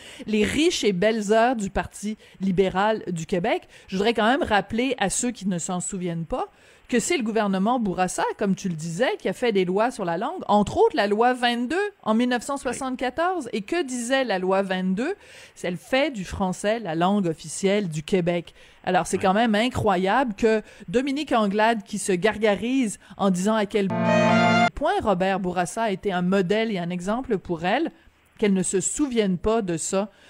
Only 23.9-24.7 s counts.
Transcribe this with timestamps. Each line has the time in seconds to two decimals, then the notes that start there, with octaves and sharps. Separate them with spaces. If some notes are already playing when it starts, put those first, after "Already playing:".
Already playing: A#2 F3 A3
24.05 D#5
24.34 F5